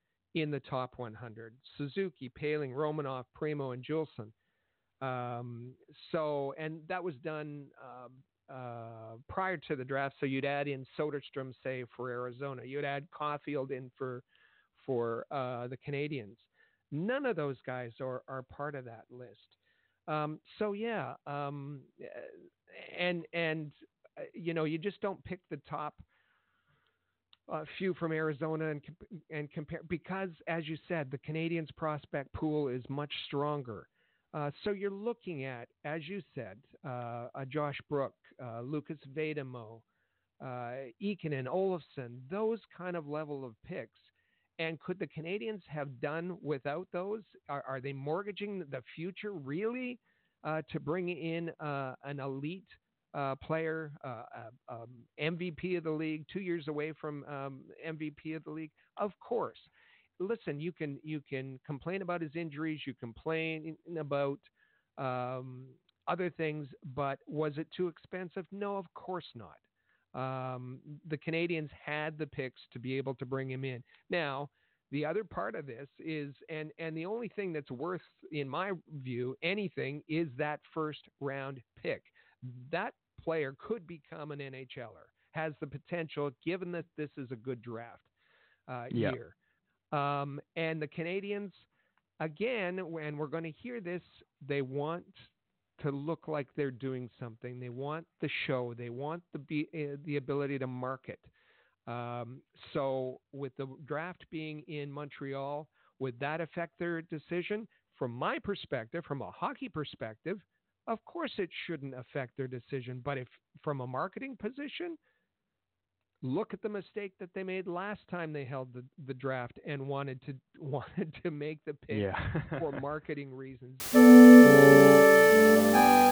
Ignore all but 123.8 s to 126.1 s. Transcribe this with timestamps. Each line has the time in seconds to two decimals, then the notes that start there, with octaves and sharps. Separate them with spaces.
123.95 B3 A4 D5
124.43 C#3 G3
125.32 G2 A3
125.74 B3 G5 G#5